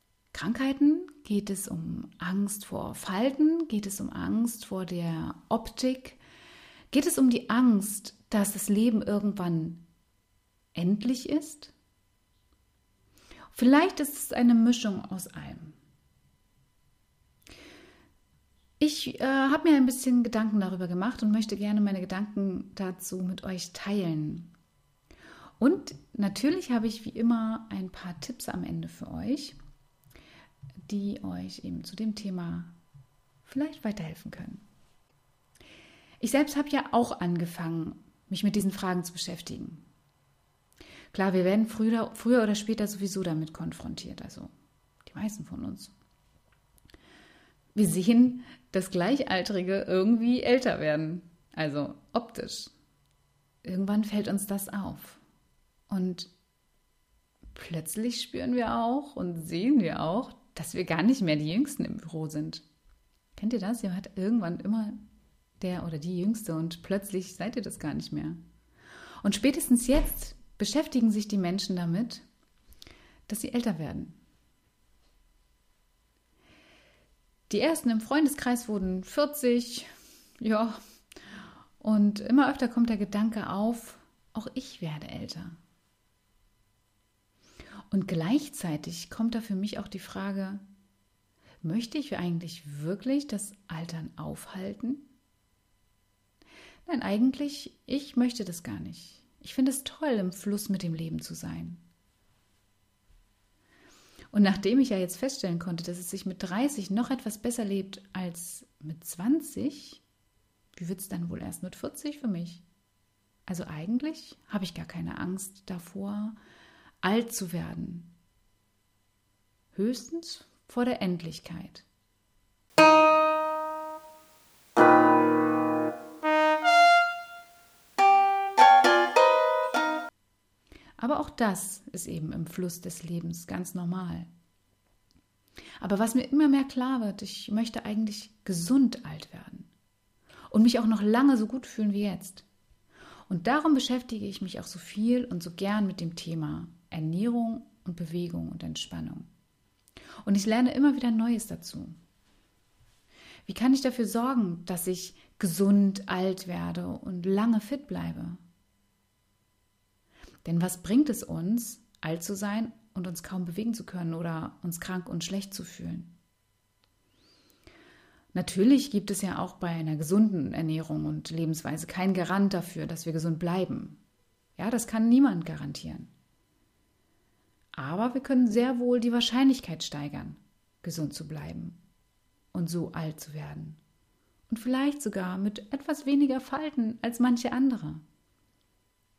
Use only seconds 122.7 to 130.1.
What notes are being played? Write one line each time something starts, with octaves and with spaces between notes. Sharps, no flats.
D#4
A#2 D#3 B4 B5
D#4
F5
G4
C#5 F5 G5 A5
F4 D5 G#5
B4 C5 D#5 A#5
D#4 F5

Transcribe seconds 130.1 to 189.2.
Aber auch das ist eben im Fluss des Lebens ganz normal. Aber was mir immer mehr klar wird, ich möchte eigentlich gesund alt werden und mich auch noch lange so gut fühlen wie jetzt. Und darum beschäftige ich mich auch so viel und so gern mit dem Thema Ernährung und Bewegung und Entspannung. Und ich lerne immer wieder Neues dazu. Wie kann ich dafür sorgen, dass ich gesund alt werde und lange fit bleibe? Denn was bringt es uns, alt zu sein und uns kaum bewegen zu können oder uns krank und schlecht zu fühlen? Natürlich gibt es ja auch bei einer gesunden Ernährung und Lebensweise keinen Garant dafür, dass wir gesund bleiben. Ja, das kann niemand garantieren. Aber wir können sehr wohl die Wahrscheinlichkeit steigern, gesund zu bleiben und so alt zu werden. Und vielleicht sogar mit etwas weniger Falten als manche andere.